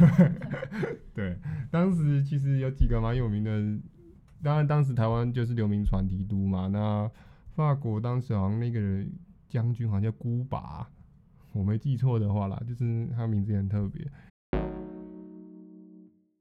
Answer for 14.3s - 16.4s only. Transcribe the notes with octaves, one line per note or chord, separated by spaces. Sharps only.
G#1 F#3 A3 D#4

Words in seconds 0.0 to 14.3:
对，当时其实有几个蛮有名的，当然当时台湾就是流民船提督嘛。那法国当时好像那个人将军好像叫孤拔，我没记错的话啦，就是他名字也很特别。